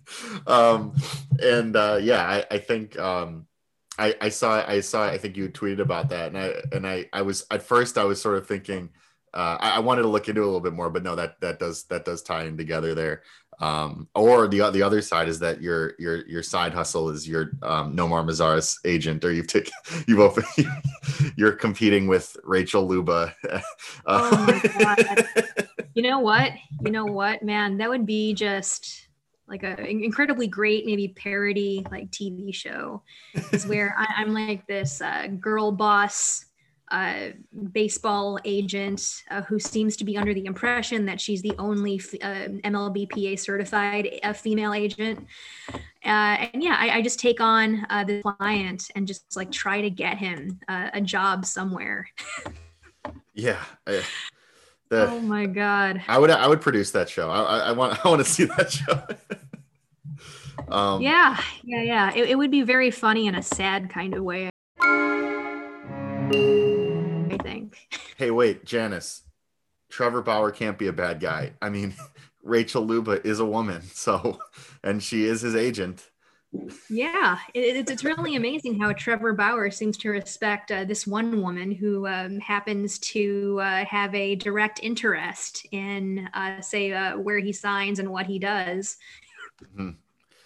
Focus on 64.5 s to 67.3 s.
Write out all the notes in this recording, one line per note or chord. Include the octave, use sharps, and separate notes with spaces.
D4 F4 G#4 C6 F6 C#7
G#2 C#3
G#4 F7
E3 F#3